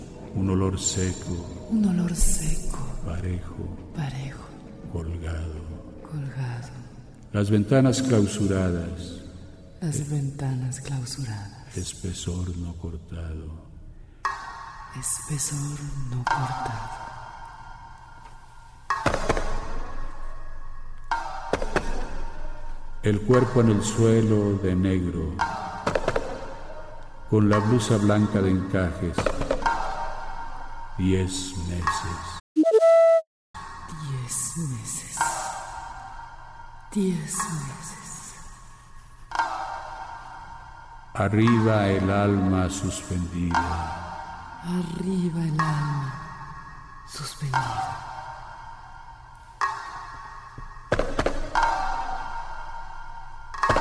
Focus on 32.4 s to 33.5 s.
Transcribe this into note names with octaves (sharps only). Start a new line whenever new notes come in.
D#4
E5
A4
E5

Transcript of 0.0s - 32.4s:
un olor seco, Un olor seco, parejo, parejo, colgado, colgado. las ventanas clausuradas, Las ventanas clausuradas. espesor no cortado, Espesor no cortado. el cuerpo en el suelo de negro, con la blusa blanca de encajes, diez meses.